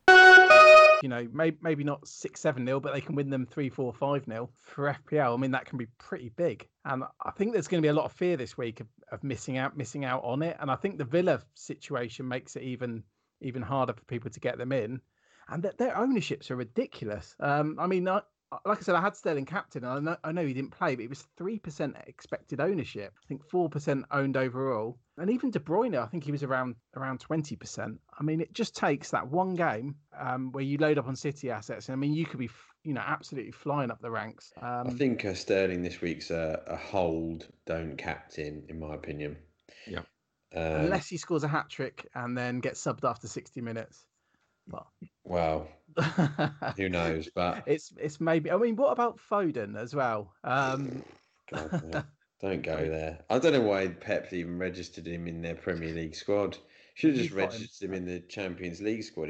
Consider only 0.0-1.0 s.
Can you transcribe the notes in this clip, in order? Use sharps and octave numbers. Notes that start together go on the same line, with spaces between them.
F#4
D#5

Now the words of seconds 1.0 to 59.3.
You know, maybe maybe not six seven nil, but they can win them three four five nil for FPL. I mean, that can be pretty big, and I think there's going to be a lot of fear this week of, of missing out, missing out on it. And I think the Villa situation makes it even even harder for people to get them in, and that their ownerships are ridiculous. Um, I mean, I, like I said, I had Sterling captain. I know, I know he didn't play, but it was three percent expected ownership. I think four percent owned overall, and even De Bruyne, I think he was around around twenty percent. I mean, it just takes that one game um, where you load up on City assets, and I mean, you could be, you know, absolutely flying up the ranks. Um, I think uh, Sterling this week's a, a, hold, don't captain, in my opinion. Yeah. Um, Unless he scores a hat trick and then gets subbed after sixty minutes. Well, well, who knows? But it's it's maybe. I mean, what about Foden as well? Um... God, don't go there. I don't know why Pep even registered him in their Premier League squad. Should have just registered him in the Champions League squad.